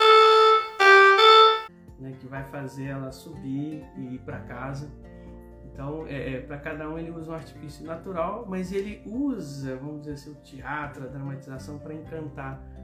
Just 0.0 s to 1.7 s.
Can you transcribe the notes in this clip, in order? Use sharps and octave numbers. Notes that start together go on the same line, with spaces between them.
A4
G4
A4